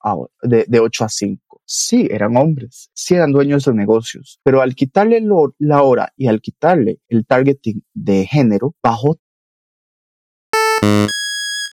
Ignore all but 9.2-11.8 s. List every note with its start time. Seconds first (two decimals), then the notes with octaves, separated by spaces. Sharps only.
10.53 A4
10.82 G#2
11.08 G#6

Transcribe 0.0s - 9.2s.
a, de, de 8 a 5 sí eran hombres, sí eran dueños de negocios, pero al quitarle la hora y al quitarle el targeting de género, bajó